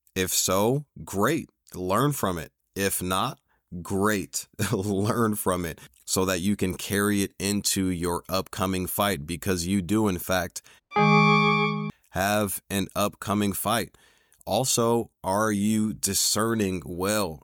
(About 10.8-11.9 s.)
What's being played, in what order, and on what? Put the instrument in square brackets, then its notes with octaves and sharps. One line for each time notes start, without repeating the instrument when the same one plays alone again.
[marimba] D#3 G#3 [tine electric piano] G#4 [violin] C#6 D6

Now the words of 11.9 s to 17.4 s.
have an upcoming fight. Also, are you discerning well?